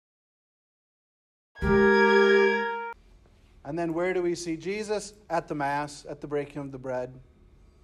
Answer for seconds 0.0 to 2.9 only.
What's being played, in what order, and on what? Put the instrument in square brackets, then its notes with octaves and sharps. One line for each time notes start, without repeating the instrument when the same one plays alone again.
[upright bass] G#3 [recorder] G4 [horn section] A#4 [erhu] G#6